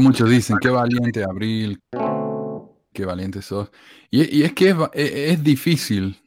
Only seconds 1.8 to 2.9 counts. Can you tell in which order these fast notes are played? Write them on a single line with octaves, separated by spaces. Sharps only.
B2 C#4 A3 C4 D3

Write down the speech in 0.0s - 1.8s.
muchos dicen, qué valiente Abril,